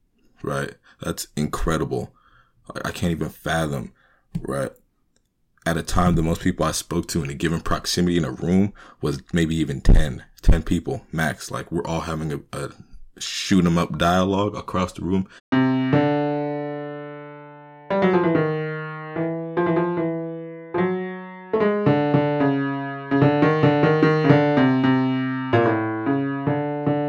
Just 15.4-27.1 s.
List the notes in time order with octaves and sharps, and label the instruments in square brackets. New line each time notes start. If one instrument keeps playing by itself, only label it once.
[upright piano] C3
D3
G3
F#3
F3
E3
D#3
E3
F3
E3
F3
E3
F3
F#3
A3
G#3
D3
D3
C#3
C#3
D3
D#3
D3
D#3
D#3
C#3
D3
C3
C3
A#2
A2
C#3
D3
D3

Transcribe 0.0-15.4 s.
Right. That's incredible. I can't even fathom. Right. At a time, the most people I spoke to in a given proximity in a room was maybe even 10, 10 people max. Like we're all having a, a shoot 'em up dialogue across the room.